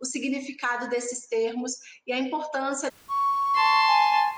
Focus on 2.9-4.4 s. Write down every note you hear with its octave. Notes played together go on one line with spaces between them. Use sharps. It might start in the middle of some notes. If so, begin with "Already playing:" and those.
C#6
A5 C6
G#5